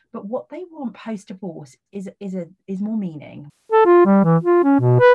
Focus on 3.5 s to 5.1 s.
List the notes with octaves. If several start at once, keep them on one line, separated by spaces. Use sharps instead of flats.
A4
F4
G3
E3
F4
C#4
B2
B4